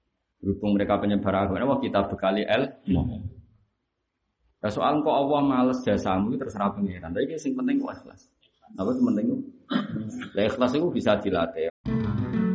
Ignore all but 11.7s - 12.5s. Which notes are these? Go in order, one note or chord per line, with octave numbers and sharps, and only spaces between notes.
C2 A3
C2 G#2
G2 B2
F#3 A3